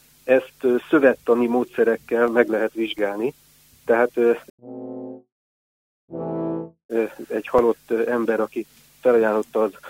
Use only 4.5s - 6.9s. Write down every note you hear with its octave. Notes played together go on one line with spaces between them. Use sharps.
B2 A3 C4 F#4
E2 C3 E3 A3